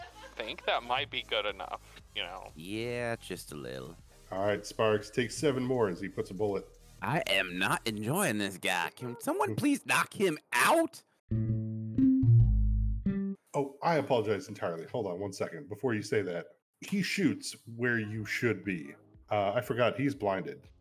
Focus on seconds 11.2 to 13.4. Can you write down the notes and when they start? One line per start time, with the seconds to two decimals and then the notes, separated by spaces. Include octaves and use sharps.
11.31 A2
11.49 A2
11.98 C4
12.23 A#2
12.40 G#1
13.06 G3